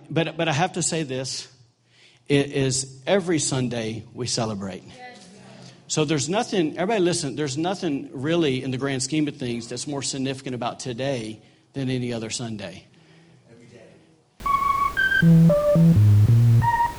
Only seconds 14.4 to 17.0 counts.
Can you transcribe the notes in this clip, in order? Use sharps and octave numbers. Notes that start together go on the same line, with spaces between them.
C#6
G6
E3
D5
E3
G#2
A#2
A#5